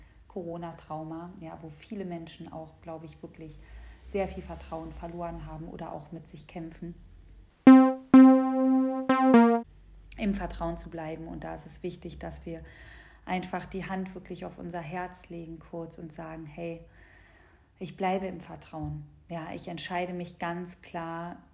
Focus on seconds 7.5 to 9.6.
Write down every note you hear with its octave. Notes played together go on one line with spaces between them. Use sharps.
C4
C4
C4
A#3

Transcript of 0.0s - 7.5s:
Corona-Trauma, ja, wo viele Menschen auch, glaube ich, wirklich sehr viel Vertrauen verloren haben oder auch mit sich kämpfen,